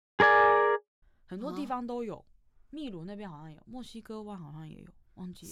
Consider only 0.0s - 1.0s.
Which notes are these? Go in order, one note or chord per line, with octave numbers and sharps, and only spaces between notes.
G#4 A#4 D5 G#5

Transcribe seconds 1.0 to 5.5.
很多地方都有，秘鲁那边好像有，墨西哥湾好像也有，忘记了。